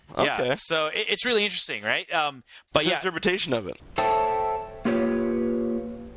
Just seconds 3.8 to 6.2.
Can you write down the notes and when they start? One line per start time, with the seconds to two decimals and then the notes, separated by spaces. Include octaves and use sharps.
3.98 A4 C5 C#5 E5 G5 A5
4.85 A#3 F4 G4 B4 C#5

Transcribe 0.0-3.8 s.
Okay. Yeah, so it, it's really interesting, right? Um, but It's yeah, interpretation of it.